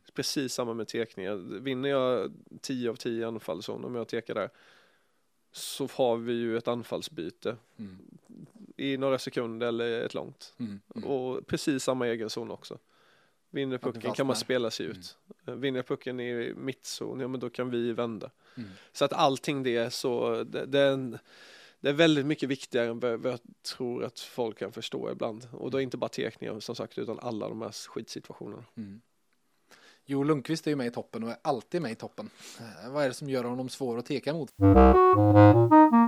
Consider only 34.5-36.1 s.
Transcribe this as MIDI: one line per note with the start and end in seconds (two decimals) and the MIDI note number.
34.61 34.74 43
34.74 34.92 36
34.94 35.13 66
35.15 35.28 44
35.33 35.53 44
35.53 35.64 46
35.71 35.84 63
35.92 36.04 58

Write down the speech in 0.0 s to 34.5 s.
Precis samma med tekningar. Vinner jag 10 av 10 anfallszon om jag tekar där så har vi ju ett anfallsbyte Mm. i några sekunder eller ett långt. Mm. Mm. Och precis samma egen zon också. Vinner pucken kan man spela sig ut. Vinner pucken i mittzon, ja men då kan vi vända. Mm. Så att allting det är så, det, det, är en, det är väldigt mycket viktigare än vad vad jag tror att folk kan förstå ibland. Och då är inte bara tekningar som sagt utan alla de här skitsituationerna. Jo Lundqvist är ju med i toppen och är alltid med i toppen. Eh, vad är det som gör honom svår att teka mot?